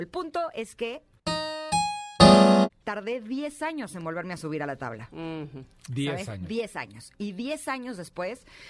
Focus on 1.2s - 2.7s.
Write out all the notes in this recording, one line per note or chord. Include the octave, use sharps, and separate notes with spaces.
D#4
G#5
F#3 G3 A3 B3 F4 G#4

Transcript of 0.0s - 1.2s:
El punto es que